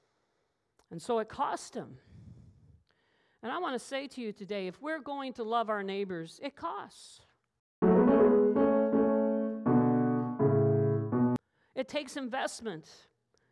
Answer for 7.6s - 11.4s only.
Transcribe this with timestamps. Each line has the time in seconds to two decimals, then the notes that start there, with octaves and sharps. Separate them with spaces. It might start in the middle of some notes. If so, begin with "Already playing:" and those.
7.82 F#3 A3
7.94 G#3 B3
8.07 A3 C#4
8.19 G#3 B3
8.55 A3 C#4
8.93 A3 C#4
9.66 B2 D3
10.39 A2 C#3
11.12 B2